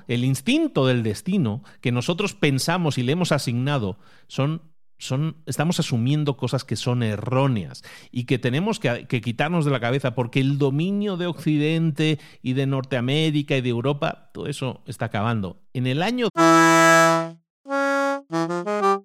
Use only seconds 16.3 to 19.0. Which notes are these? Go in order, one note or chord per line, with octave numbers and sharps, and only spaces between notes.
E3 E4
C#4
E3
F3
G#3
G3 G4